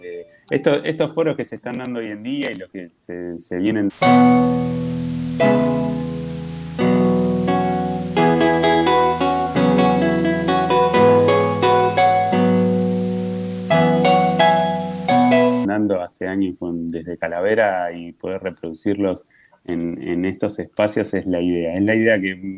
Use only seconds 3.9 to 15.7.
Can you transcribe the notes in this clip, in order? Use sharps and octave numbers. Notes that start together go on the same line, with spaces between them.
E2 B2 B3 C#5 F#5
E2 C#3 G#3 B3 B4 E5
E2 B2 F#3 B3
C#4 F#4
E2 E3 B3 E4 G#4
E4 G#4
E4 G#4
F#4 B4
C#4 F#4
E2 C#3 F#3 B3 C#4
C#4 F#4
E4
E4
C#4 F#4
F#4 B4
G#2 E3 G#3 B3 F#4 B4
G#4 C#5
F#4 B4
C#5 F#5
G#2 F#3 B3
F#2 E3 B3 E5 G#5
C#5 F#5
E5 G#5
B2 B3 C#5 F#5
B4 E5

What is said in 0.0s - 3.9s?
Eh, estos foros que se están dando hoy en día y los que se, vienen